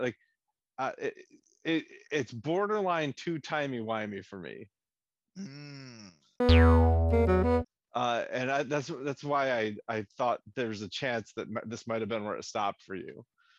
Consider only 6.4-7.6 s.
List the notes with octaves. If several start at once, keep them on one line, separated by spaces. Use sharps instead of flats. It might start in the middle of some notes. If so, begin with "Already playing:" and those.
Already playing: B3
E2
A#3
F#3
B3